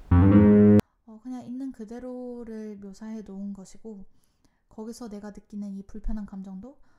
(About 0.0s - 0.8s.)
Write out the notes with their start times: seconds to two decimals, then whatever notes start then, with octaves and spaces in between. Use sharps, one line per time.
0.11 F2
0.22 G2
0.31 G#2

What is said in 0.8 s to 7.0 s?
어, 그냥 있는 그대로를 묘사해 놓은 것이고 거기서 내가 느끼는 이 불편한 감정도